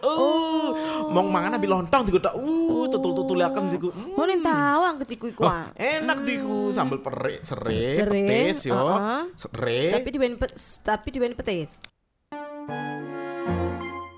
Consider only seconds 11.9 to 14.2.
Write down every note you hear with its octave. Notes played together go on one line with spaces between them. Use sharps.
D4
D3 B3 G#5
C#4 F4
F2 F3 A#3
C6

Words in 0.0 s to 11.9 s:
Uh, mong mangan ambil lontong diku tak. Uh, tutul-tutulaken diku. Hmm. Mau nih tawang ketiku iku ah. enak diku sambel pere, serai, Serai, petis yo. uh-uh. Serai. Tapi dibawain pe- tapi dibawain petis.